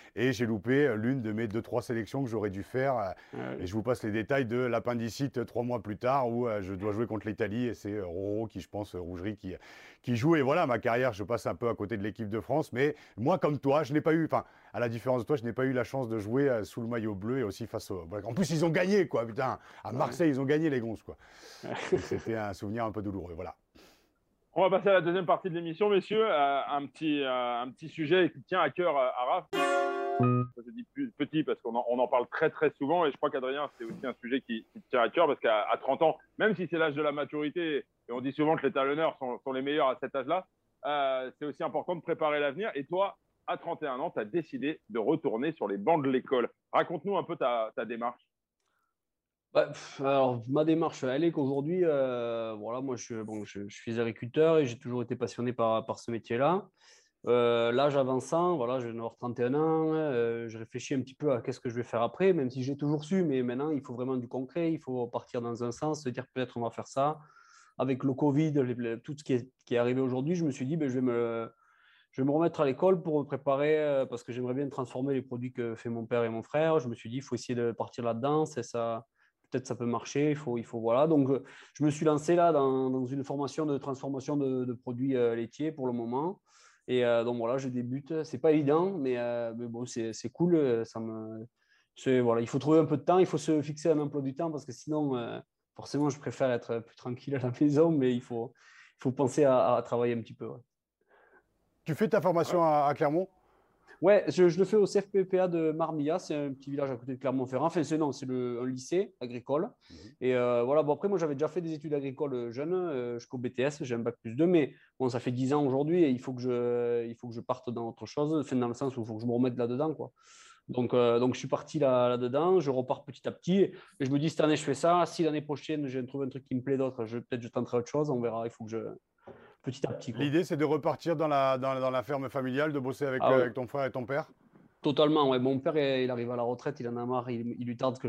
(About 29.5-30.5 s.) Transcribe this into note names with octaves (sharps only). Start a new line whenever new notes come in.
C#4 F4 G4
B2 D#6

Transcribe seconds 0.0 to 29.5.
Et j'ai loupé l'une de mes deux, trois sélections que j'aurais dû faire. Et je vous passe les détails de l'appendicite cite trois mois plus tard où euh, je dois jouer contre l'Italie et c'est euh, Roro qui, je pense, Rougerie qui, qui joue. Et voilà, ma carrière, je passe un peu à côté de l'équipe de France. Mais moi, comme toi, je n'ai pas eu, enfin, à la différence de toi, je n'ai pas eu la chance de jouer euh, sous le maillot bleu et aussi face au. En plus, ils ont gagné, quoi, putain. À Marseille, ils ont gagné les gonzes, quoi. C'était un souvenir un peu douloureux. Voilà. On va passer à la deuxième partie de l'émission, messieurs. Euh, un, petit, euh, un petit sujet qui tient à cœur à, Raph.